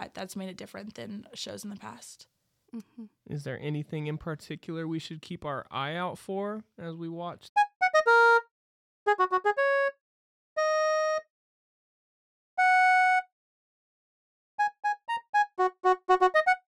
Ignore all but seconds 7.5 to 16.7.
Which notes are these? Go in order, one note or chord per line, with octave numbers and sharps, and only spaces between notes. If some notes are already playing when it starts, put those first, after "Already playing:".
G#5
F#5
D#5
A#4
G#4
F#4
F#4
G#4
C#5
D#5
F#5
G#5
G#5
A#5
G#5
F#4
F#4
F#4
F#4
D#5
F#5